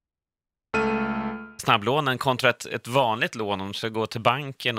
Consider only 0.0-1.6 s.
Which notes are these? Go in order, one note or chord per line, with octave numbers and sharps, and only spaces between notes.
C#2 A3 A4 F6 D#7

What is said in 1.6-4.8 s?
snabblånen kontra ett, ett vanligt lån. De ska gå till banken